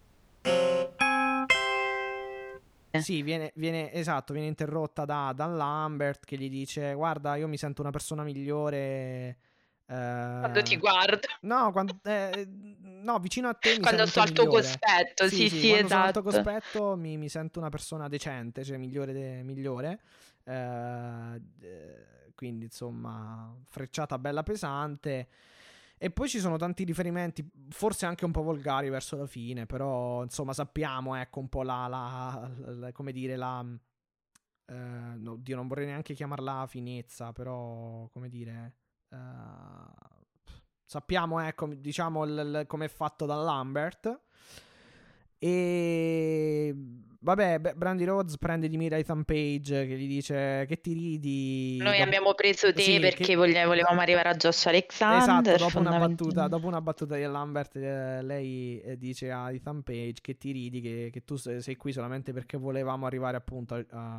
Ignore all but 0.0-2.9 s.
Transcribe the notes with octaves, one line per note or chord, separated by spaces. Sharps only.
C3 F3 F#3
C4 G#5 C#6
G4 C5 E5 C6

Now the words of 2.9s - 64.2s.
Da, sì, viene, viene, esatto, viene interrotta da Dan Lambert che gli dice guarda, io mi sento una persona migliore quando ti guardo. No, quando, eh, no, vicino a te. quando sto al tuo cospetto, sì, sì, sì, sì quando esatto. al tuo cospetto mi, mi, sento una persona decente, cioè migliore. De, migliore. Eh, quindi, insomma, frecciata bella pesante. E poi ci sono tanti riferimenti, forse anche un po' volgari verso la fine, però insomma sappiamo, ecco, un po' la, la, la come dire, la... Eh, no, Dio, non vorrei neanche chiamarla finezza, però, come dire... Uh, sappiamo, ecco, diciamo, come è fatto da Lambert. E vabbè, Brandy Rhodes prende di mira Ethan Page che gli dice che ti ridi. Noi dopo... abbiamo preso te sì, perché che... volevamo arrivare a Josh Alexander. Esatto, dopo una, battuta, dopo una battuta di Lambert, eh, lei eh, dice a Ethan Page che ti ridi, che, che tu sei, qui solamente perché volevamo arrivare appunto a,